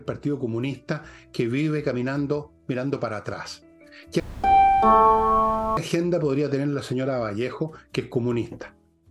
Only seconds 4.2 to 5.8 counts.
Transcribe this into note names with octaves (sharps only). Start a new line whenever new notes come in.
G5
A3